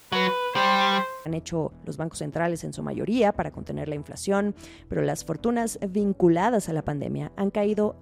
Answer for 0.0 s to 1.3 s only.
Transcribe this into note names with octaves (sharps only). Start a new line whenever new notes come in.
F#3 B4
G3 C5